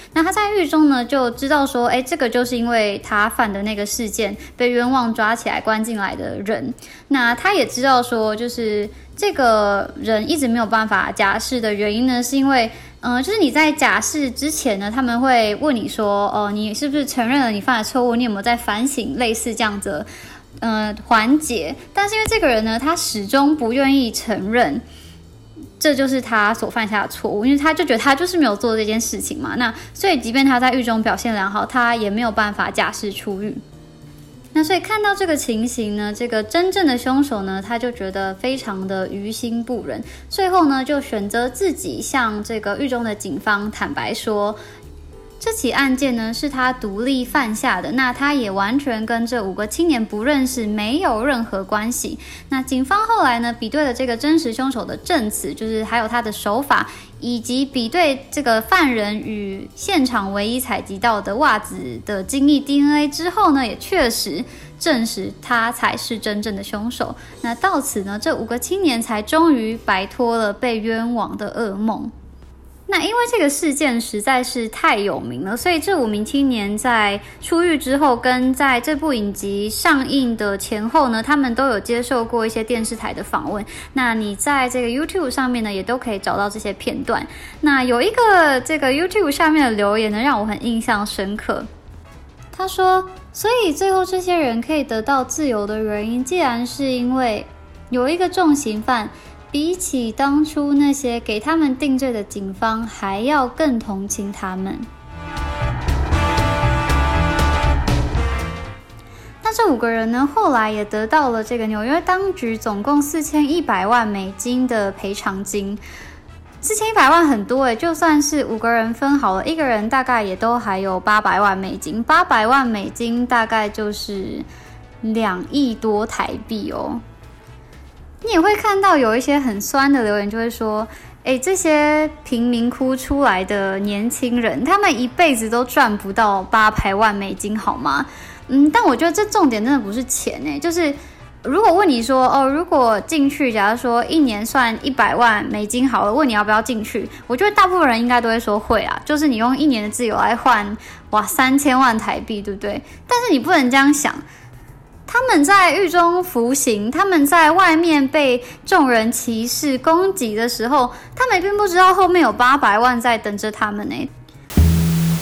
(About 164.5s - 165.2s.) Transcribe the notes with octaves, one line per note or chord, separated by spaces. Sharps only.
E2